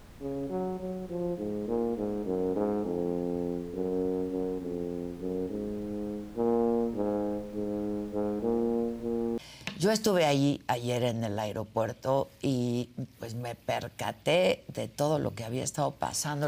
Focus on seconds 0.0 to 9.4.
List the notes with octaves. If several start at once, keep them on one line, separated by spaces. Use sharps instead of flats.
C#3
F#3
F#3
F3
G#2
A#2
G#2
F#2
G#2
F2
F#2
F#2
F2
F#2
G#2
A#2
G#2
G#2
G#2
A#2
A#2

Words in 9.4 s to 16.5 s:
Yo estuve allí ayer en el aeropuerto y pues me percaté de todo lo que había estado pasando.